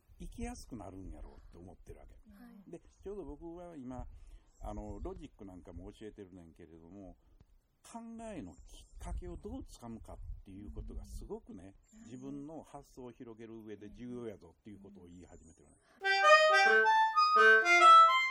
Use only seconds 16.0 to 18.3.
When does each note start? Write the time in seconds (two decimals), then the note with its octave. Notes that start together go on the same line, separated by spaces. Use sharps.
16.03 G4
16.23 D#5
16.52 G4
16.65 A3
16.84 A5
17.16 D#6
17.36 A3
17.64 F4
17.81 E5
18.08 C6